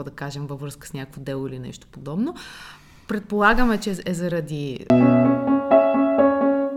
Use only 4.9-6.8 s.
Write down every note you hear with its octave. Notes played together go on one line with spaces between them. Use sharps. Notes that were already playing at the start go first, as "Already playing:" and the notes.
Already playing: B2 E5
C#4
C#4
C#4
C#4 E5
C#4
C#4 C#5
C#4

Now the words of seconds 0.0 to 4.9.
да кажем, във връзка с някакво дело или нещо подобно. Предполагаме, че е заради